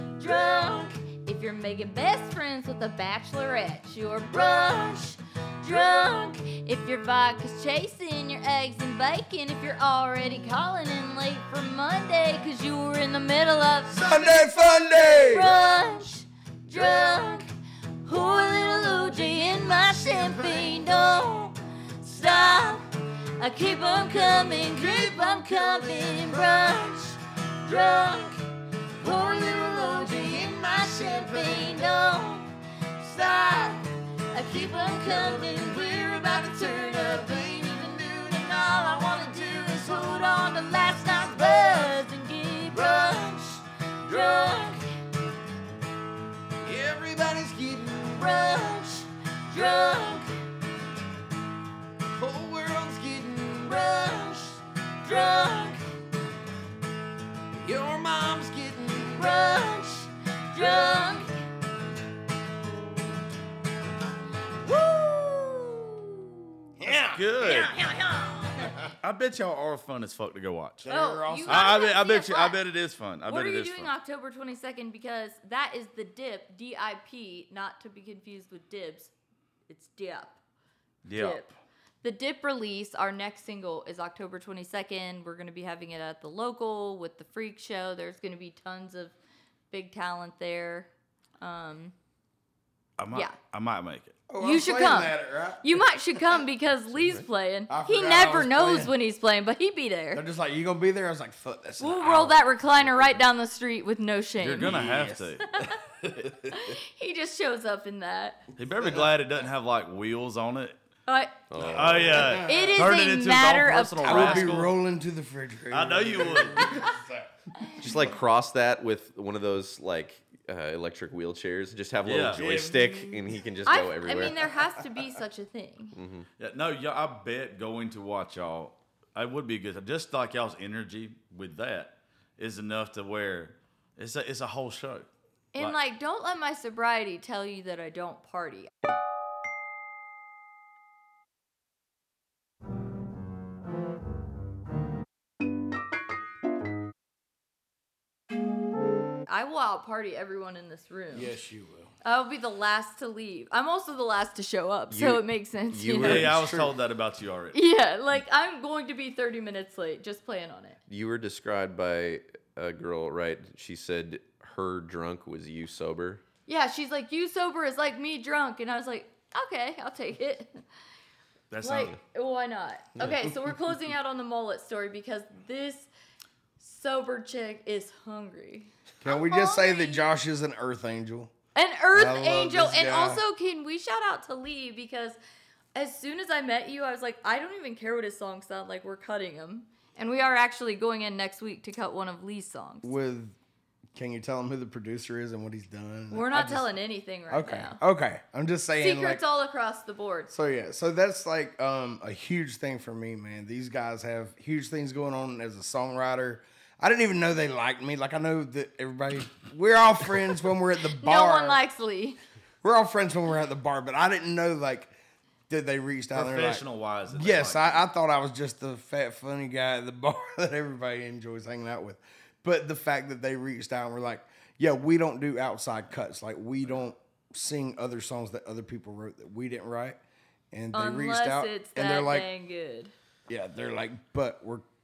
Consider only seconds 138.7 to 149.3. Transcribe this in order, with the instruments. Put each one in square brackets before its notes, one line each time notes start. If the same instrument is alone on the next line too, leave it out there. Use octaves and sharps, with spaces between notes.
[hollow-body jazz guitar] D5 F#5 [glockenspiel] G#5 D#6
[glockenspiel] C7
[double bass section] F1 C#2 A#2 G3
F#2
E3 F3 A3
C#2 F#2
G2
D2 A#2 D3 D#3 G3 A#3
[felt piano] G2 B3 D#7
D6 E6 A#6
C#6 F#6 G#6 C7 D7
D#6 A#6 C7
B3 D4 F4 E5
G#2 B6
[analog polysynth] G#3 G#4 [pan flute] A#3
[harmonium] D3 C4 [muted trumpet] A4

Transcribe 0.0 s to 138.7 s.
drunk. If you're making best friends with a bachelorette, you're brunch drunk. If your vodka's chasing your eggs and bacon, if you're already calling in late for Monday because you were in the middle of Sunday Fun Day! brunch drunk. Pour a little OJ in my champagne. Don't stop. I keep on coming, keep on coming. Brunch drunk. Pour a little OJ in my champagne. Don't stop. I keep on coming. We're about to turn up. Ain't even noon, and all I wanna do is hold on to last night's buzz and get brunch drunk. Everybody's getting brunch drunk. whole world's getting Brunch drunk. your mom's getting Brunch drunk. Woo! yeah. Good. I I bet y'all are fun as fuck to go watch. Oh, also- you I, I bet, I bet you. I bet it is fun. I what bet are it you is doing fun. October 22nd? Because that is the dip, D I P, not to be confused with dibs. It's dip. Yep. Dip. The Dip release, our next single, is October 22nd. We're going to be having it at the local with the Freak Show. There's going to be tons of big talent there. Um, I might, Yeah. I might make it. Oh, you I'm should come. At it, right? You might should come because Lee's playing. He never knows playing. when he's playing, but he'd be there. They're just like, you gonna be there? I was like, fuck, that's. We'll roll hour. that recliner right down the street with no shame. You're gonna have to. he just shows up in that. He better be glad it doesn't have like wheels on it. But Oh yeah. it is Turn it a into matter of personal I would be rolling to the refrigerator. I know you would. Just like cross that with one of those like uh, electric wheelchairs. Just have a little Yeah. joystick, and he can just I, go I everywhere. mean, there has to be such a thing. Yeah, no, yeah, I bet going to watch y'all, it would be good. Just like y'all's energy with that is enough to where it's a it's a whole show. And like, don't let my sobriety tell you that I don't party.